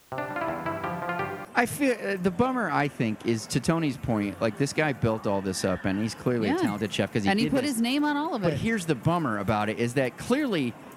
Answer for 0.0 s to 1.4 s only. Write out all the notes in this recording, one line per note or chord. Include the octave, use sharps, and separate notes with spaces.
C3
D4
G3
F4
E4
E2
G2 E4
F3 G4
F3
F4
G2 G4